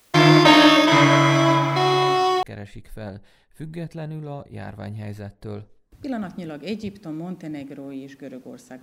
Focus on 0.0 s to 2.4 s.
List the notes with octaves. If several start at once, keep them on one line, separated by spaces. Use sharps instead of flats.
D3 F4
A3 D4 D#4 C#5
A2 C#3 E4
F#4